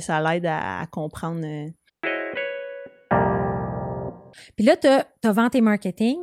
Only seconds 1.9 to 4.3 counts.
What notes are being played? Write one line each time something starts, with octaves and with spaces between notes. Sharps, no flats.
E4 F#4 G#4 C5 C#5 D#5
B4 C#5
C2 F2 A#2 D#3 G3 A#3